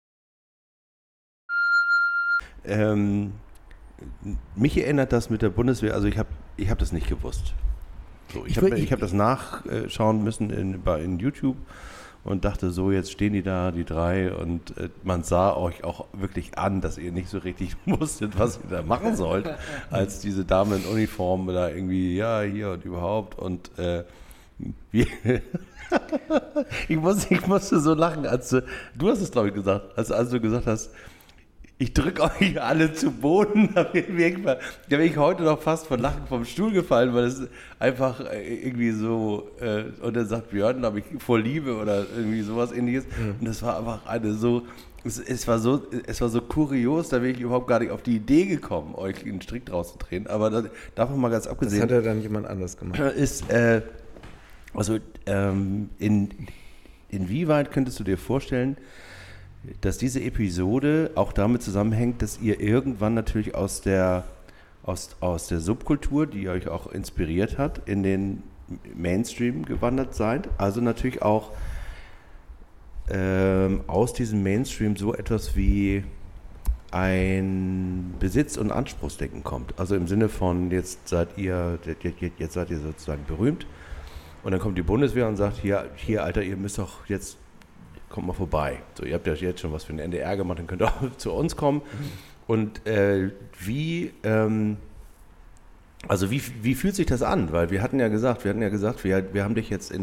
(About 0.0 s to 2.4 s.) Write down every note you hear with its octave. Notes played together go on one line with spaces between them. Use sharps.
F6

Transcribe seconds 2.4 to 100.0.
Ähm, mich erinnert das mit der Bundeswehr, also ich habe ich hab das nicht gewusst. So, ich Ich habe ich hab das nachschauen müssen in, bei, in YouTube und dachte so, jetzt stehen die da, die drei, und äh, man sah euch auch wirklich an, dass ihr nicht so richtig wusstet, was ihr da machen sollt, als diese Dame in Uniform da irgendwie, ja, hier und überhaupt und äh, wir ich, muss, ich musste so lachen, als du, du hast es glaube ich gesagt, als, als du gesagt hast, ich drücke euch alle zu Boden. Da bin ich, heute noch fast von Lachen vom Stuhl gefallen, weil es einfach äh, irgendwie so, äh, und dann sagt Björn, glaube ich, vor Liebe oder irgendwie sowas ähnliches. Und das war einfach eine so, es, es, war so, es war so kurios, da bin ich überhaupt gar nicht auf die Idee gekommen, euch einen Strick draus zu drehen. Aber da, davon mal ganz Das abgesehen hat ja dann jemand anders gemacht. ist, äh, also ähm, in, inwieweit könntest du dir vorstellen, dass diese Episode auch damit zusammenhängt, dass ihr irgendwann natürlich aus der, aus, aus der Subkultur, die euch auch inspiriert hat, in den Mainstream gewandert seid? Also natürlich auch ähm, aus diesem Mainstream so etwas wie ein Besitz- und Anspruchsdenken kommt. Also im Sinne von, jetzt seid ihr, jetzt, seid ihr sozusagen berühmt und dann kommt die Bundeswehr und sagt, hier, hier Alter, ihr müsst doch jetzt, kommt mal vorbei. So, ihr habt ja jetzt schon was für den NDR gemacht, dann könnt ihr auch zu uns kommen. Und äh, wie, ähm, also wie, wie fühlt sich das an? Weil wir hatten ja gesagt, wir hatten ja gesagt, wir, wir haben dich jetzt in